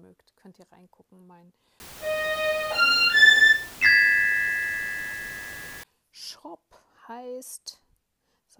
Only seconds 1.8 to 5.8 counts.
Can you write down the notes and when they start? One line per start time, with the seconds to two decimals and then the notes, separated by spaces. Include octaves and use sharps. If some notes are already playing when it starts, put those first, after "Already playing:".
2.04 D#5
2.74 F6
3.15 A6
3.81 G#6 A6 B6 C7 E7